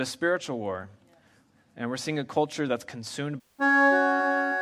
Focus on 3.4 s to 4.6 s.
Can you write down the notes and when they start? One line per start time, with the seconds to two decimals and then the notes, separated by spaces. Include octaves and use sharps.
3.60 C#4 C#5
3.91 F#4
4.23 C#4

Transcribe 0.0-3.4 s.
a spiritual war. And we're seeing a culture that's consumed